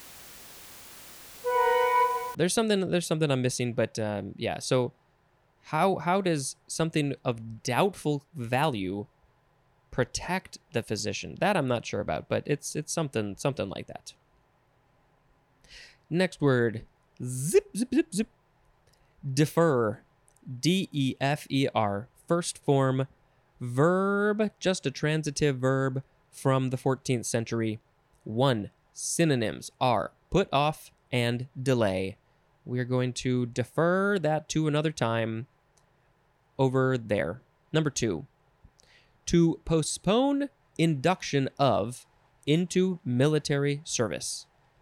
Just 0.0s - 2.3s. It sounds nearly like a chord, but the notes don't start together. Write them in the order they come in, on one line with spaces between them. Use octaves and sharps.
B4 F#5 A#4 B5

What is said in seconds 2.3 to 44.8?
There's something. There's something I'm missing, but um, yeah. So how how does something of doubtful value protect the physician? That I'm not sure about, but it's it's something something like that. Next word. Zip zip zip zip. Defer. D E F E R, first form, verb, just a transitive verb from the 14th century. One, synonyms are put off and delay. We are going to defer that to another time over there. Number two, to postpone induction of into military service.